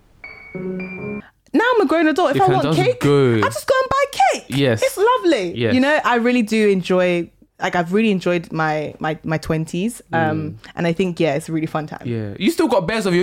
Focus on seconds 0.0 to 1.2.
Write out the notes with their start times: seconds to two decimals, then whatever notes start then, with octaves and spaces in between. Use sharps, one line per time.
0.24 C#7
0.55 F#3
0.80 D7
0.98 C#2